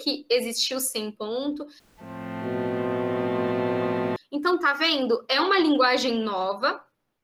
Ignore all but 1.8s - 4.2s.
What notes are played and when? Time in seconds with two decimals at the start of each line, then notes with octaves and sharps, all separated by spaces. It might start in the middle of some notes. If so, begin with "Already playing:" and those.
2.04 A2 F3 A3 C4
2.43 B2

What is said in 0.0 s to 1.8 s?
que existia o sem ponto.